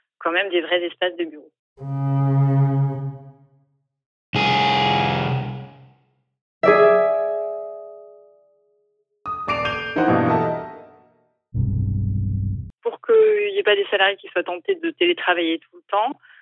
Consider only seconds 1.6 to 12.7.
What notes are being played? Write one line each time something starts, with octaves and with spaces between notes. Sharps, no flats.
C#3
C2 G#4
G#4 D5 E5
D#6
D#1 D5 D6 C7 D7 F7
G6 D#7 F7 G7
E3 D#4 E4 C5 F#5
G2 B2 E3 A#3 D4
F#4 A4 A#4 D#5 E5 A5
E1 B1 G2 C3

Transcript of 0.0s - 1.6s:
quand même des vrais espaces de bureau.